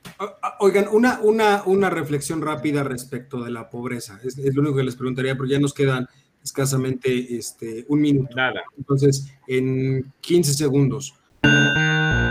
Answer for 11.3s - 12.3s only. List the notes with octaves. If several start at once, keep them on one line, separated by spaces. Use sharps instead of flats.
C#3 A3 D4 F#6 G6 F7
D#3 G6
A#1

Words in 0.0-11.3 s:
Oigan, una, una, una reflexión rápida respecto de la pobreza. Es, es, lo único que les preguntaría, porque ya nos quedan escasamente este, un minuto. Nada. Entonces, en 15 segundos.